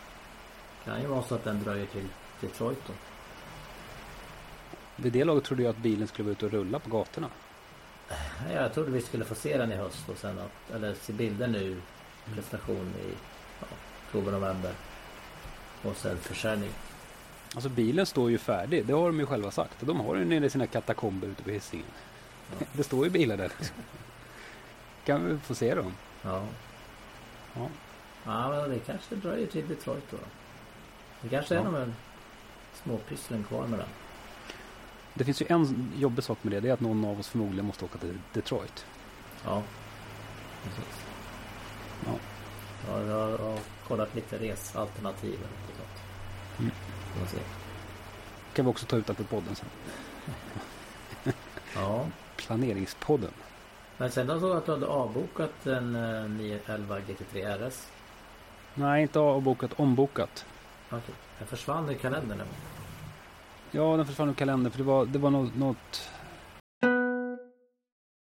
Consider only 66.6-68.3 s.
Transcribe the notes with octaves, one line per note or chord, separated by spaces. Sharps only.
B3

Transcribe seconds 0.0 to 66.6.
Kan ju vara så att den dröjer till Detroit då. Vid det laget trodde jag att bilen skulle vara ute och rulla på gatorna. Jag trodde vi skulle få se den i höst och sen att, eller se bilder nu. Prestation i ja, oktober, november. Och sen försäljning. Alltså bilen står ju färdig. Det har de ju själva sagt. De har den nere i sina katakomber ute på Hisingen. Ja. Det står ju bilar där. kan vi få se dem. Ja. Ja. Ja, men det kanske dröjer till Detroit då. Det kanske är Ja. de här småpysslen kvar med den. Det finns ju en jobbig sak med det. Det är att någon av oss förmodligen måste åka till Detroit. Ja. Precis. Ja. Ja, jag har, kollat lite resalternativ. sånt. Mm. Kan vi också ta ut det på podden sen. Ja. Planeringspodden. Men sen såg jag att du hade avbokat en eh, 911 GT3 RS. Nej, inte avbokat, ombokat. Okej. Den försvann i kalendern. Ja, den försvann ur kalendern för det var, det var något, något